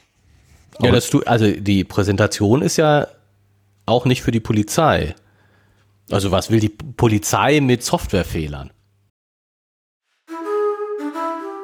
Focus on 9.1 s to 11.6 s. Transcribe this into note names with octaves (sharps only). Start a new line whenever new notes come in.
E4
G#4
D4
E4
G4